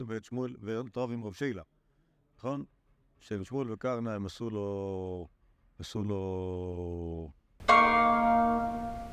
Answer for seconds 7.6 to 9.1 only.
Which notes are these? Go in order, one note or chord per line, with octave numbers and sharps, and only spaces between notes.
A#3 D#4 F5 C#6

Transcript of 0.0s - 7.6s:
ואת שמואל, ואת רב עם רב שיילה, נכון? ששמואל וקרנה הם עשו לו, עשו לו